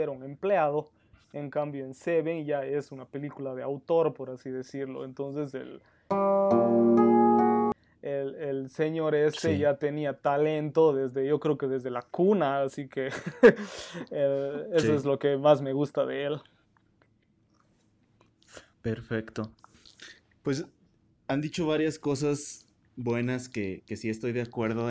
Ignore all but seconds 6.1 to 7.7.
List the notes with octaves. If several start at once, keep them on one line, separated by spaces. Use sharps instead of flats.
G3
A#2
G#4
F#4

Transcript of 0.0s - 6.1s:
era un empleado. En cambio, en Seven ya es una película de autor, por así decirlo. Entonces, el,